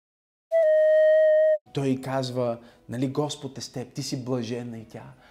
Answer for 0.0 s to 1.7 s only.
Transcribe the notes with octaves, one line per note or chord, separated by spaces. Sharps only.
E5
D#5